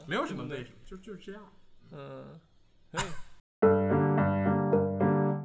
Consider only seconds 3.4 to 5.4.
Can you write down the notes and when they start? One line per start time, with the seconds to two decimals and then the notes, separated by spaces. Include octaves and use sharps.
3.62 G2 A4
3.90 D3 G3 A#3
4.18 G2
4.45 D3 G3 A#3
4.72 G2 A#4
5.00 D3 G3 A#3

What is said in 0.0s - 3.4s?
没有什么为什么，就就是这样。嗯，